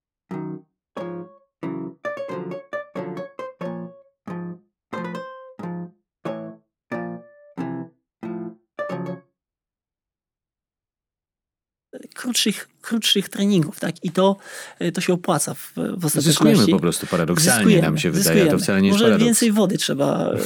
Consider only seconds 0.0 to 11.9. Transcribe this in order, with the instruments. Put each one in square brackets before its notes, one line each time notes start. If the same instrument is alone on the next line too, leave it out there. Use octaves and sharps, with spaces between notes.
[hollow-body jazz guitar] F#2 D#3
G#2 F3 C#5
F#2 C#3 E3
D5
C#5
F#2 D3 F3 C5
C#5
D5
F#2 D3 F3 C#5
C#5
C5
A#2 F3 C#5
G#2 F3
A2 F3 C5
B4
C5
G#2 F3
A2 E3 C#5
A#2 F3 D5
F2 C3 E3
A2 F3
D5
F#2 C#3 F3 C#5
C#5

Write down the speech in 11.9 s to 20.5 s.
krótszych, krótszych treningów, tak? I to, to się opłaca w, w ostateczności. Zyskujemy po prostu paradoksalnie, nam się wydaje, to wcale nie Może paradoks. więcej wody trzeba